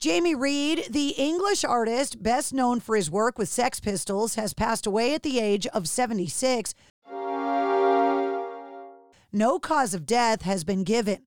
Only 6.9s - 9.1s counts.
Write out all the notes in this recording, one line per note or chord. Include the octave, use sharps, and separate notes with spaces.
C#4 G4 A#4 F5